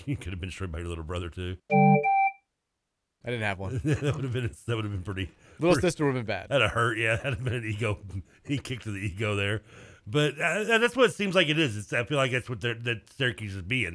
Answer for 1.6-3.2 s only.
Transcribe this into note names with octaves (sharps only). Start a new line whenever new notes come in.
D3 G3 G5
G5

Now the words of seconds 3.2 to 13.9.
I didn't have one. that would have been that would have been pretty. Little pretty- sister would have been bad. That'd have hurt. Yeah, that'd have been an ego. He kicked to the ego there, but uh, that's what it seems like it is. It's, I feel like that's what that Syracuse is being.